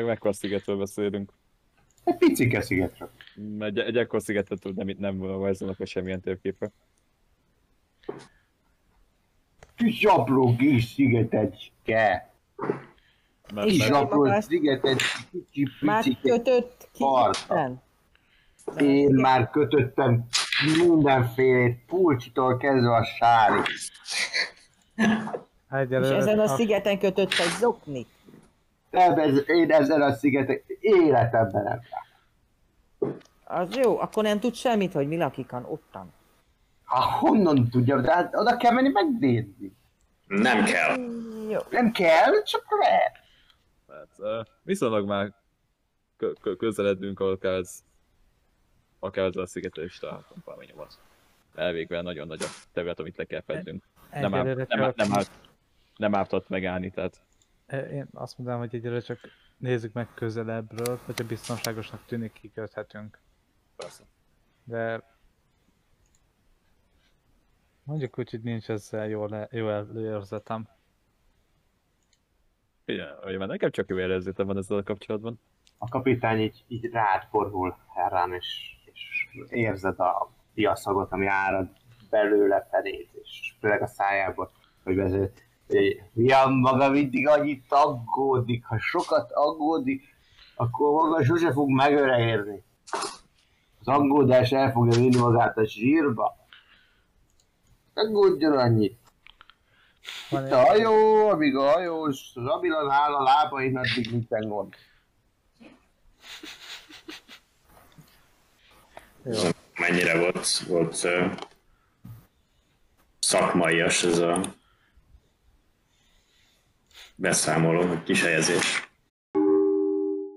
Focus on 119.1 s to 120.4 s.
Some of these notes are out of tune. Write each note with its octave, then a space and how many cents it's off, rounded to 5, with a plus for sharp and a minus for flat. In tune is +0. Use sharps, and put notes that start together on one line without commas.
D#4 -25 G4 +0 G#5 +0